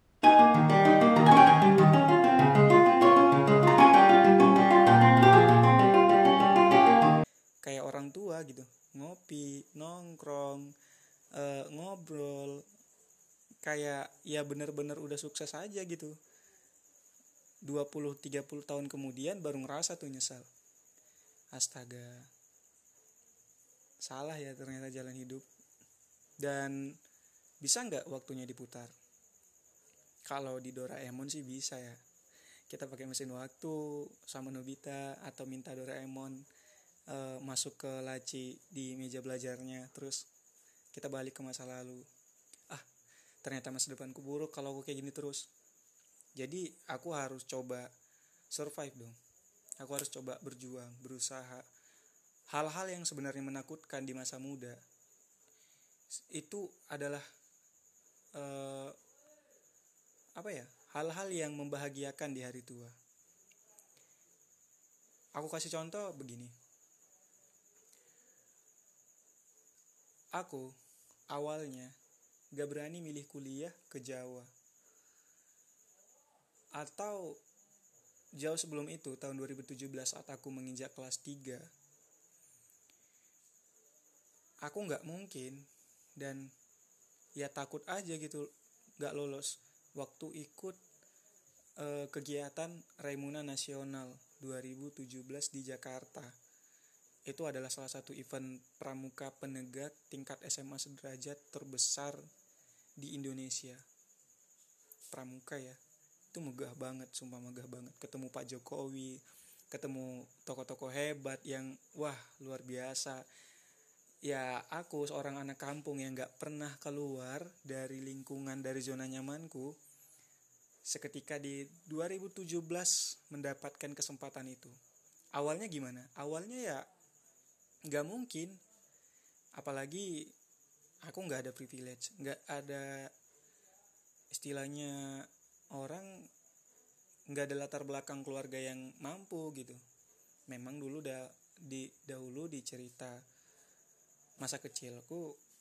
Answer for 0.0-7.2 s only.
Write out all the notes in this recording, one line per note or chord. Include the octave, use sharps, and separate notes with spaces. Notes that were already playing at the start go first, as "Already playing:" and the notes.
D#4 G#5
A#3
D#3
G3
D#4
A#3
D#3 A#5
G#5
C#4
G5
D#3 G#5
G3
D#3
C#4
F4
C4
C#3
G#3
F4
C4
F4 C#5
C#4
C#3
G#3
F4 A#5
C#4 G#5
G3 G5
F4
G3
C#4
G3
F4
A#2 G5
C4
A#2
G4
F3 G#4
A#2
C4
G3
F4
G3
C#4
G3
F4
C#4 G4
A#3
D#3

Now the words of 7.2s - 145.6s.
kayak orang tua gitu. Ngopi, nongkrong, e, ngobrol. Kayak ya bener-bener udah sukses aja gitu. 20-30 tahun kemudian baru ngerasa tuh nyesal. Astaga. Salah ya ternyata jalan hidup dan bisa nggak waktunya diputar? Kalau di Doraemon sih bisa ya. Kita pakai mesin waktu sama Nobita atau minta Doraemon uh, masuk ke laci di meja belajarnya terus kita balik ke masa lalu. Ah ternyata masa depanku buruk kalau aku kayak gini terus. Jadi aku harus coba survive dong. Aku harus coba berjuang berusaha. Hal-hal yang sebenarnya menakutkan di masa muda itu adalah uh, apa ya hal-hal yang membahagiakan di hari tua. Aku kasih contoh begini. Aku awalnya gak berani milih kuliah ke Jawa. Atau jauh sebelum itu tahun 2017 saat aku menginjak kelas 3 aku nggak mungkin dan ya takut aja gitu gak lolos. Waktu ikut uh, kegiatan Raimuna Nasional 2017 di Jakarta. Itu adalah salah satu event pramuka penegak tingkat SMA sederajat terbesar di Indonesia. Pramuka ya. Itu megah banget sumpah megah banget. Ketemu Pak Jokowi ketemu tokoh-tokoh hebat yang wah luar biasa ya aku seorang anak kampung yang gak pernah keluar dari lingkungan dari zona nyamanku seketika di 2017 mendapatkan kesempatan itu. Awalnya gimana? Awalnya ya gak mungkin. Apalagi aku nggak ada privilege nggak ada istilahnya orang nggak ada latar belakang keluarga yang mampu gitu. Memang dulu udah di dahulu dicerita masa kecilku